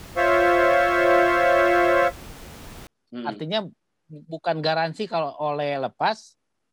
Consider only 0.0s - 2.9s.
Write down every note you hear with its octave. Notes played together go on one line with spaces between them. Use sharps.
F4 C5 C#5 E5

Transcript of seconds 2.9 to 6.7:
Hmm. Artinya bukan garansi kalau oleh lepas